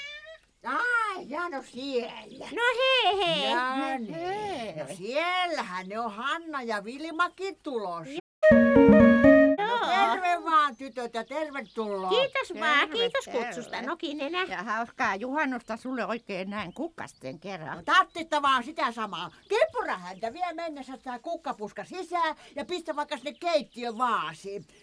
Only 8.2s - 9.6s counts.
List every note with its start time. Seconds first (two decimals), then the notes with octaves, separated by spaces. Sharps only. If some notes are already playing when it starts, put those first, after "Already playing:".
8.43 D#5
8.51 A#3 C#5
8.76 C#4 A#4
8.88 G#3 D#5
9.00 A#3 C#5
9.24 C#4 D#5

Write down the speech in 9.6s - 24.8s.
No Joo. terve vaan tytöt ja tervetuloa. Kiitos vaan, Terve, kiitos terve. kutsusta, Nokinenä. Ja hauskaa juhannusta sulle oikein näin kukkasten kerran. No, Tattitta vaan sitä samaa. Kippurahäntä vie mennessä tää kukkapuska sisään ja pistä vaikka sinne keittiön vaasiin.